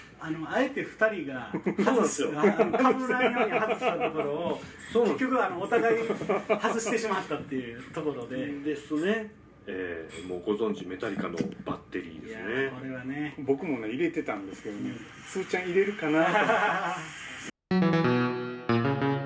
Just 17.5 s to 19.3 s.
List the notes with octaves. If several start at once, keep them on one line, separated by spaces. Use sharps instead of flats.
F#3
E3
E3
B2
A#2
C#3
C#3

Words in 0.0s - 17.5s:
あのあえて二人が そうなんですよ。あのかぶらないように外したところを結局あのお互い外してしまったっていうところで、ですね、えーもうご存知メタリカのバッテリーですね。ーこれはね。僕もね入れてたんですけどね。すーちゃん入れるかなと。